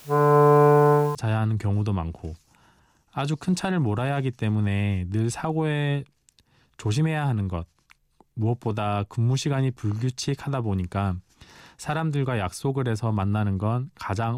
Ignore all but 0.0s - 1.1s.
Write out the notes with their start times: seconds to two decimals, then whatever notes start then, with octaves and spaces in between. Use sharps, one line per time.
0.07 D3